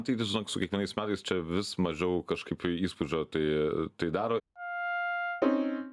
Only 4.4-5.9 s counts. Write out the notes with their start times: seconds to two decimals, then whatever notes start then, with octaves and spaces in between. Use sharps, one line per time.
4.59 F5
5.42 C4 C#4 D#4